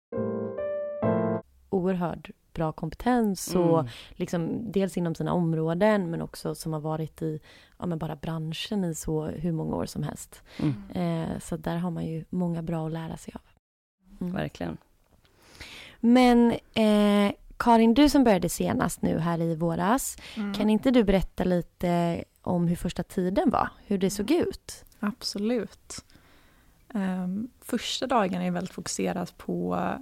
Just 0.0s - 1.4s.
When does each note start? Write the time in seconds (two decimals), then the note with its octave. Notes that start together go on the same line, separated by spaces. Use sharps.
0.12 A2 G3 A#3 C5
0.58 D5
1.02 A2 F3 A#3 C5 E5